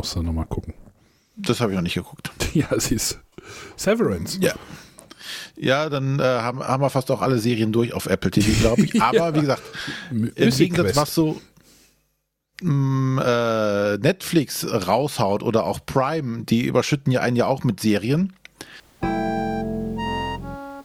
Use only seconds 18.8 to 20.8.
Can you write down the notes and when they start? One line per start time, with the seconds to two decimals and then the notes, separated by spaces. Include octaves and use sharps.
19.03 F1 F#3 G3 A3 E4 G5
19.98 F2 A#5
20.41 C#4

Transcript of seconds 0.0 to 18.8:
musst du nochmal gucken. das habe ich noch nicht geguckt. ja, sie ist Severance. Ja. Ja, dann äh, haben, haben wir fast auch alle Serien durch auf Apple TV, glaube ich. Aber wie gesagt, M- im Gegensatz, was so mh, äh, Netflix raushaut oder auch Prime, die überschütten ja einen ja auch mit Serien.